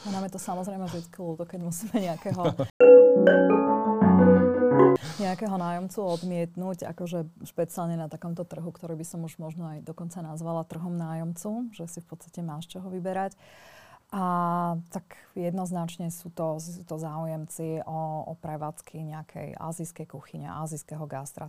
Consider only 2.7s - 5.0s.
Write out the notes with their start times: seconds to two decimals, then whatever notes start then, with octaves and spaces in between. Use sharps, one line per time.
2.80 C#4 B4
2.97 C#4
3.16 F#3
3.27 C#5
3.33 C#4
3.49 A3 A4
3.67 A3
3.85 A3
4.01 F#2
4.19 B3
4.36 B3
4.54 B3
4.71 C#3
4.79 F#4